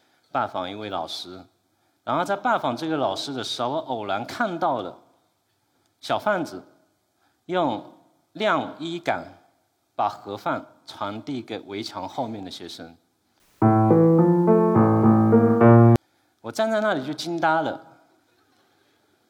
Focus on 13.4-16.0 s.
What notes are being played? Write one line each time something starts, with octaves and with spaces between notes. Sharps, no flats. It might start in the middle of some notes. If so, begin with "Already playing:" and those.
A2
E3
F3
A3
A1
A1
A#3
A#2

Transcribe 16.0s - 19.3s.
我站在那里就惊呆了。